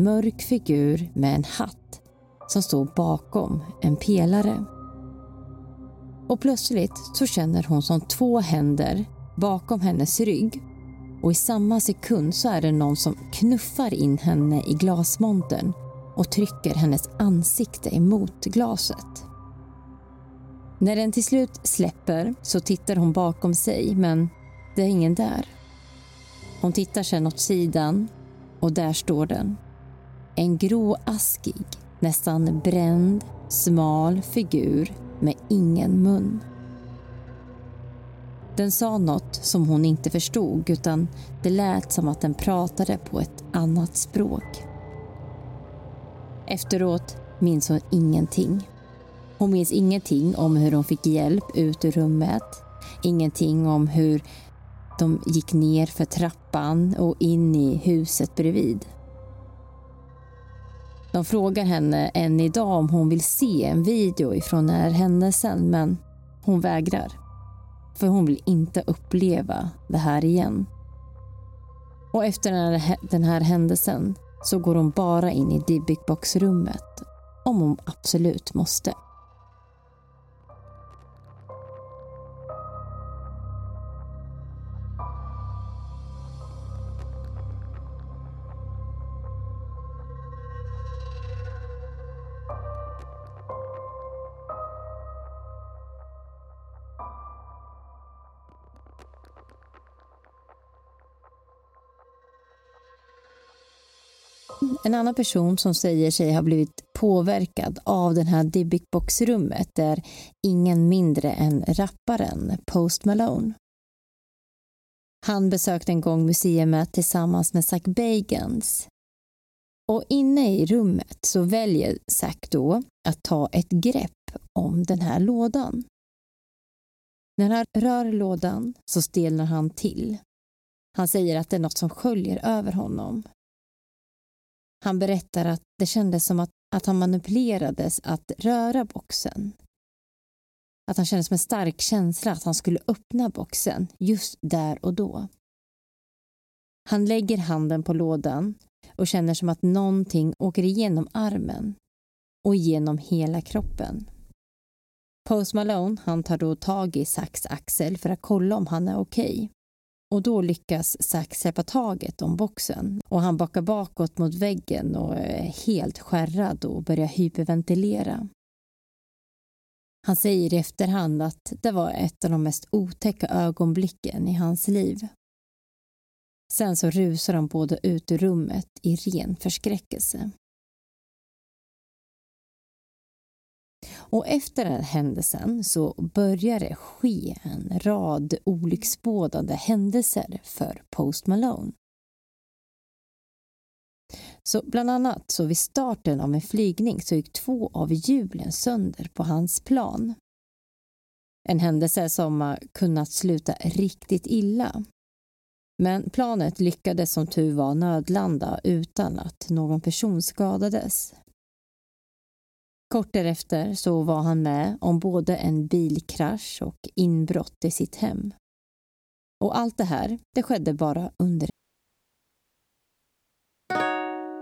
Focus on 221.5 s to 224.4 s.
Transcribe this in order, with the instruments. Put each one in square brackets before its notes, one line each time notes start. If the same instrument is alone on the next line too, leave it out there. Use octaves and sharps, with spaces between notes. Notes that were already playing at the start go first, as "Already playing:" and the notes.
[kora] F#4
D#4
C#5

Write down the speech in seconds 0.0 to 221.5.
mörk figur med en hatt som står bakom en pelare. Och plötsligt så känner hon som två händer bakom hennes rygg och i samma sekund så är det någon som knuffar in henne i glasmontern och trycker hennes ansikte emot glaset. När den till slut släpper så tittar hon bakom sig men det är ingen där. Hon tittar sedan åt sidan och där står den. En gråaskig, nästan bränd, smal figur med ingen mun. Den sa något som hon inte förstod utan det lät som att den pratade på ett annat språk. Efteråt minns hon ingenting. Hon minns ingenting om hur hon fick hjälp ut ur rummet. Ingenting om hur de gick ner för trappan och in i huset bredvid. De frågar henne än idag om hon vill se en video ifrån den här händelsen men hon vägrar. För hon vill inte uppleva det här igen. Och efter den här händelsen så går hon bara in i Dibbikbox-rummet om hon absolut måste. En annan person som säger sig ha blivit påverkad av den här Dybbuk-box-rummet är ingen mindre än rapparen Post Malone. Han besökte en gång museet tillsammans med Zack Bagans. Och inne i rummet så väljer Zack då att ta ett grepp om den här lådan. När han rör lådan så stelnar han till. Han säger att det är något som sköljer över honom. Han berättar att det kändes som att, att han manipulerades att röra boxen. Att han kände som en stark känsla att han skulle öppna boxen just där och då. Han lägger handen på lådan och känner som att någonting åker igenom armen och genom hela kroppen. Post Malone han tar då tag i Sacks axel för att kolla om han är okej. Okay. Och då lyckas Zack släppa taget om boxen och han bakar bakåt mot väggen och är helt skärrad och börjar hyperventilera. Han säger i efterhand att det var ett av de mest otäcka ögonblicken i hans liv. Sen så rusar de båda ut ur rummet i ren förskräckelse. Och efter den händelsen så börjar det ske en rad olycksbådande händelser för Post Malone. Så bland annat så vid starten av en flygning så gick två av hjulen sönder på hans plan. En händelse som har kunnat sluta riktigt illa. Men planet lyckades som tur var nödlanda utan att någon person skadades. Kort därefter så var han med om både en bilkrasch och inbrott i sitt hem. Och allt det här, det skedde bara under